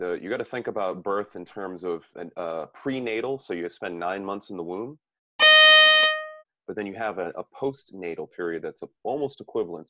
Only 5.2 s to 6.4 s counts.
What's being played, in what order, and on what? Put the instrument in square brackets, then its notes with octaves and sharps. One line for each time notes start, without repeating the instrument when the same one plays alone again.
[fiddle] D#5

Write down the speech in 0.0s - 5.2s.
The, you got to think about birth in terms of an, uh, prenatal. So you spend nine months in the womb,